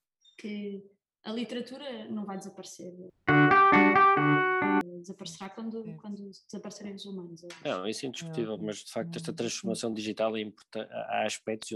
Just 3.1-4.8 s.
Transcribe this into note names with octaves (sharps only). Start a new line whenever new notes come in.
D3 F#4
G4
G3 D4 F#4
G4
D3 F#4
G3 D4